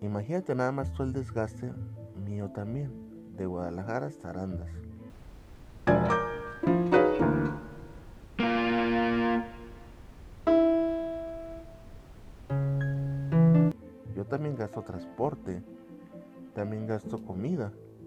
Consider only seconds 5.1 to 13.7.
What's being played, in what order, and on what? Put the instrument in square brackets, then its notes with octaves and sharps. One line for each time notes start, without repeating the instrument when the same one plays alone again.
[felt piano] E1 F3 F4 D5 G#5 G#6
A#4 D6 G6
F3 E4
D#4 F#4 G#4 B4 C#5 F5
D2 E3 A#3
[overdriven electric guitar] A#3 F4
[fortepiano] E4
[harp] C#3
G#6
E3
D4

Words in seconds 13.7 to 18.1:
Yo también gasto transporte. También gasto comida.